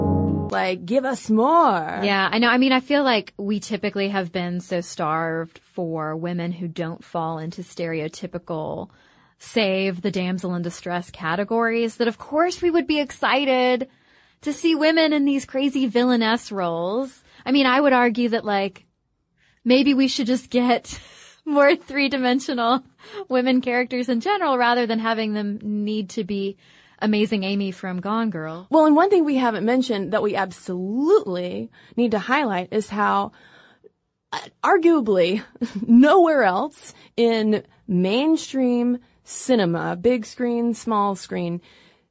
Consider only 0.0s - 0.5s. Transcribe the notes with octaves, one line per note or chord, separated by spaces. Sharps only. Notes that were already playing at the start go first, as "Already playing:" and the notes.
Already playing: F#2 D#3 G#3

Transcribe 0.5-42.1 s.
Like, give us more. Yeah, I know. I mean, I feel like we typically have been so starved for women who don't fall into stereotypical save the damsel in distress categories that of course we would be excited to see women in these crazy villainess roles. I mean, I would argue that like maybe we should just get more three dimensional women characters in general rather than having them need to be Amazing Amy from Gone Girl. Well, and one thing we haven't mentioned that we absolutely need to highlight is how arguably nowhere else in mainstream cinema, big screen, small screen,